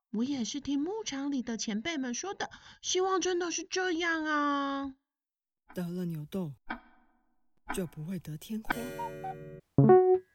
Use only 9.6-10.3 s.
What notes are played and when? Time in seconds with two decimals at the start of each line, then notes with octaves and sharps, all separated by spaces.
9.78 C#3
9.84 A3
9.89 F#4